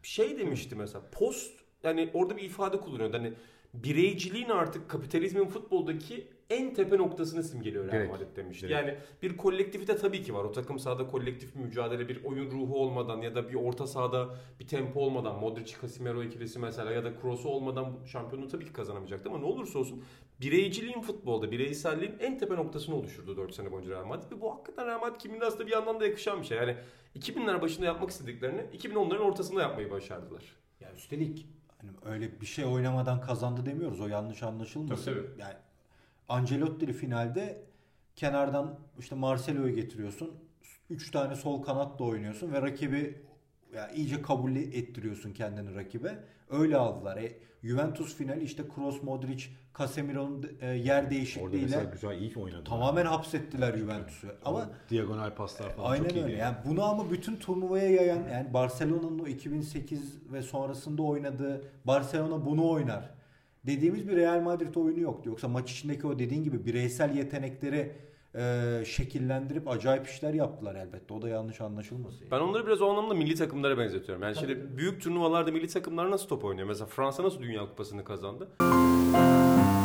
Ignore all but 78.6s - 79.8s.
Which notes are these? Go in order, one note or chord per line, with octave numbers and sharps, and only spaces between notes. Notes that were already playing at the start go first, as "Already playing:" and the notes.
Already playing: F2 C3 F3 C4 D6 F6
F2 C6
C3 F3 C4 F5
G2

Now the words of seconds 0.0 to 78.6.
Şey demişti mesela post yani orada bir ifade kullanıyordu. Hani bireyciliğin artık kapitalizmin futboldaki en tepe noktasını simgeliyor Real Madrid demişti. Yani bir kolektifite tabii ki var. O takım sahada kolektif bir mücadele, bir oyun ruhu olmadan ya da bir orta sahada bir tempo olmadan Modric, Casemiro ikilisi mesela ya da Kroos'u olmadan şampiyonluğu tabii ki kazanamayacaktı ama ne olursa olsun bireyciliğin futbolda, bireyselliğin en tepe noktasını oluşturdu 4 sene boyunca Real Madrid ve bu hakikaten Real Madrid kiminde aslında bir yandan da yakışan bir şey. Yani 2000'ler başında yapmak istediklerini 2010'ların ortasında yapmayı başardılar. Ya üstelik hani öyle bir şey oynamadan kazandı demiyoruz. O yanlış anlaşılmasın. Tabii, tabii. Yani Ancelotti'li finalde kenardan işte Marcelo'yu getiriyorsun. 3 tane sol kanatla oynuyorsun ve rakibi ya iyice kabul ettiriyorsun kendini rakibe. Öyle aldılar. E, Juventus finali işte Kroos, Modric, Casemiro'nun e, yer değişikliğiyle Orada güzel iyi oynadı. Tamamen hapsettiler Juventus'u. Ama diagonal paslar falan aynen çok öyle. iyi. Yani bunu ama bütün turnuvaya yayan yani Barcelona'nın o 2008 ve sonrasında oynadığı Barcelona bunu oynar. Dediğimiz bir Real Madrid oyunu yoktu. Yoksa maç içindeki o dediğin gibi bireysel yetenekleri e, şekillendirip acayip işler yaptılar elbette. O da yanlış anlaşılmasın. Ben onları biraz o anlamda milli takımlara benzetiyorum. Yani Tabii. şimdi büyük turnuvalarda milli takımlar nasıl top oynuyor? Mesela Fransa nasıl Dünya Kupası'nı kazandı?